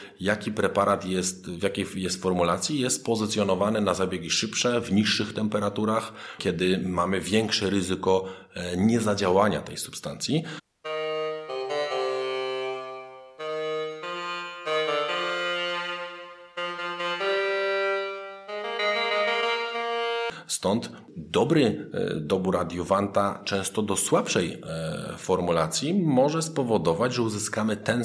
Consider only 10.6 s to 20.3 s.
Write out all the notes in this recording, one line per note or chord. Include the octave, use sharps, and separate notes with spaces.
D#3
C3
D3
C3
D#3
F3
D#3
D3
F3
F3
F3
F3
G3
G#3
A#3
G#3
A#3
G#3
A#3
A#3
A#3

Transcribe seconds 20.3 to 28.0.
Stąd dobry e, dobór adiuwanta często do słabszej e, formulacji może spowodować, że uzyskamy ten